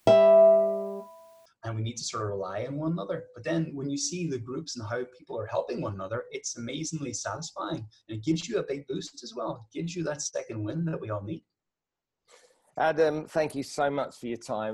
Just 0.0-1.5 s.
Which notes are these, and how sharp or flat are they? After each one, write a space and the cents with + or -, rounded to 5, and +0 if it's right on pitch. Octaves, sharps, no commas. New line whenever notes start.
G3 +20 E5 +0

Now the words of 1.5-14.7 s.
and we need to sort of rely on one another. But then when you see the groups and how people are helping one another it's amazingly satisfying and it gives you a big boost as well. It gives you that second win that we all need Adam, thank you so much for your time.